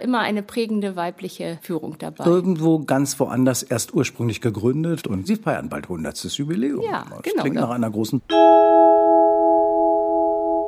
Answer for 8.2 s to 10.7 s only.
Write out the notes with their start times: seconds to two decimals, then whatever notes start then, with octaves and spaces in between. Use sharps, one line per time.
8.30 E4 G#4 E5 G#5